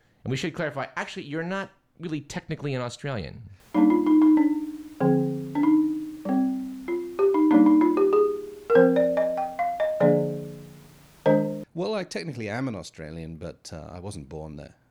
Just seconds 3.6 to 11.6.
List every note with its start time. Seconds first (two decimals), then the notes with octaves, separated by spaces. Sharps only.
3.74 G3 A#3 D4 D#4
3.90 F4
4.06 D#4
4.22 D#4
4.37 D4
5.00 D3 F3 C4
5.55 D4
5.63 D#4
6.25 G3 C4
6.88 F4
7.19 G4
7.34 D#4
7.51 G3 A#3 D4 D#4
7.66 D#4
7.81 F4
7.97 G4
8.13 G#4
8.70 A#4
8.75 F3 C4 C5
8.96 D5
9.17 D#5
9.37 G5
9.59 F5
9.80 D#5
10.00 D3 F3 A#3 D4 D5
11.26 D#3 G#3 D4 C5